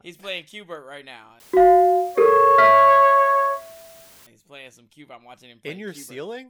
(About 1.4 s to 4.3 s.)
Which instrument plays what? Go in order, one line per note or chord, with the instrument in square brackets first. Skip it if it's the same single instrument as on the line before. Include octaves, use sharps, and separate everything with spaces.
[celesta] F#4 F5
[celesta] G4 A4 A#4 [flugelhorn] C#5
[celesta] E5 F6 B6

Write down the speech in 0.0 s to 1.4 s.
He's playing Cubert right now.